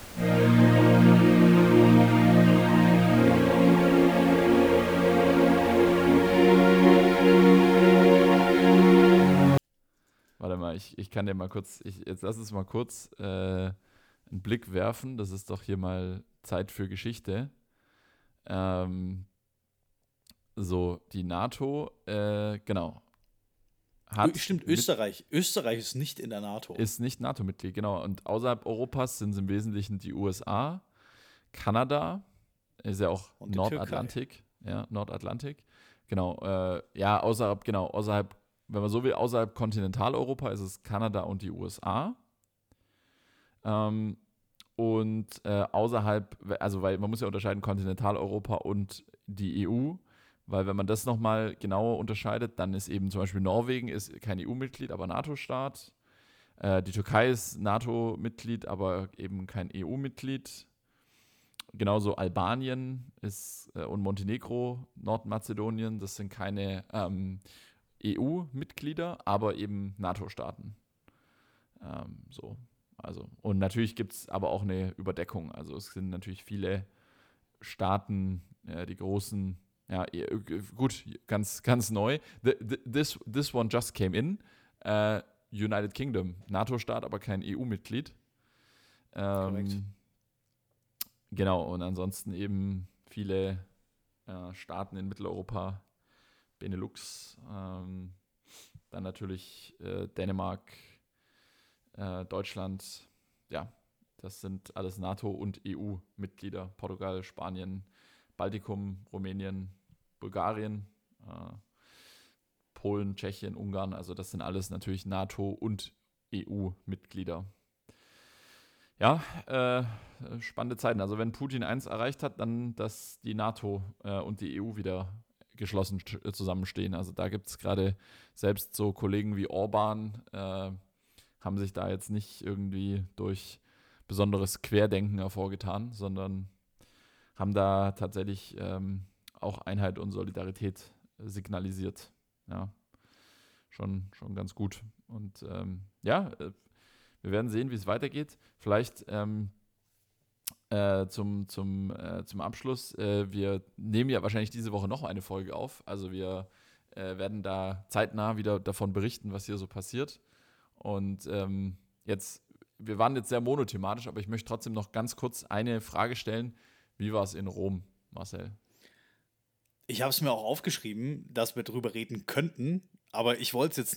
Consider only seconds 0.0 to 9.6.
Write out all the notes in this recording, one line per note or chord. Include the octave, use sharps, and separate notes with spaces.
A#2 F3 A#3 D#4
F2 F3 A#3 C#4
F#3 C#4 F4 A#4
F#2 C#3 F#3 C#4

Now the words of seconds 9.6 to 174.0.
Warte mal, ich, ich kann dir mal kurz, ich, jetzt lass uns mal kurz äh, einen Blick werfen. Das ist doch hier mal Zeit für Geschichte. Ähm, so, die NATO, äh, genau. Hat Stimmt, Österreich. Österreich ist nicht in der NATO. Ist nicht NATO-Mitglied, genau. Und außerhalb Europas sind es im Wesentlichen die USA, Kanada, ist ja auch Nordatlantik. Ja, Nordatlantik. Genau. Äh, ja, außerhalb, genau, außerhalb, wenn man so will, außerhalb Kontinentaleuropa ist es Kanada und die USA. Ähm, und äh, außerhalb, also weil man muss ja unterscheiden Kontinentaleuropa und die EU, weil wenn man das nochmal genauer unterscheidet, dann ist eben zum Beispiel Norwegen ist kein EU-Mitglied, aber NATO-Staat. Äh, die Türkei ist NATO-Mitglied, aber eben kein EU-Mitglied. Genauso Albanien ist äh, und Montenegro, Nordmazedonien, das sind keine ähm, EU-Mitglieder, aber eben NATO-Staaten. Ähm, so. Also, und natürlich gibt es aber auch eine Überdeckung. Also es sind natürlich viele Staaten, ja, die großen, ja, gut, ganz, ganz neu. The, the, this, this one just came in. Uh, United Kingdom, NATO-Staat, aber kein EU-Mitglied. Ähm, genau, und ansonsten eben viele äh, Staaten in Mitteleuropa, Benelux, ähm, dann natürlich äh, Dänemark, äh, Deutschland, ja, das sind alles NATO- und EU-Mitglieder. Portugal, Spanien, Baltikum, Rumänien, Bulgarien, äh, Polen, Tschechien, Ungarn. Also das sind alles natürlich NATO- und EU-Mitglieder. Ja, äh, spannende Zeiten. Also wenn Putin eins erreicht hat, dann, dass die NATO äh, und die EU wieder geschlossen zusammenstehen. Also da gibt es gerade selbst so Kollegen wie Orban, äh, haben sich da jetzt nicht irgendwie durch besonderes Querdenken hervorgetan, sondern haben da tatsächlich ähm, auch Einheit und Solidarität signalisiert. Ja, schon, schon ganz gut. Und ähm, ja, äh, wir werden sehen, wie es weitergeht. Vielleicht ähm, äh, zum, zum, äh, zum Abschluss. Äh, wir nehmen ja wahrscheinlich diese Woche noch eine Folge auf. Also wir äh, werden da zeitnah wieder davon berichten, was hier so passiert. Und ähm, jetzt, wir waren jetzt sehr monothematisch, aber ich möchte trotzdem noch ganz kurz eine Frage stellen. Wie war es in Rom, Marcel? Ich habe es mir auch aufgeschrieben, dass wir darüber reden könnten, aber ich wollte jetzt